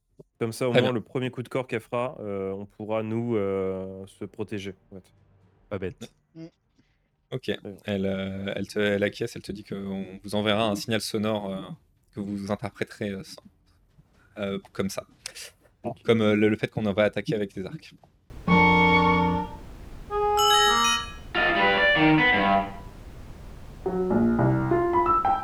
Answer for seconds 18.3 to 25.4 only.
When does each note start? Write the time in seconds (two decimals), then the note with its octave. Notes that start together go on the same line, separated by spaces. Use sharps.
18.48 F2 D4 A#4 C#6
20.11 G#4
20.37 E6 F#7
20.50 G#6 A#6
20.68 A#3
20.84 D#7
21.35 F4 D#5
21.56 G3 B4
21.78 D5
21.96 D#3
22.19 B3
22.34 G2
23.86 F#3
24.10 A#1
24.39 C2
24.71 F4
24.93 B5
25.06 E6
25.25 G5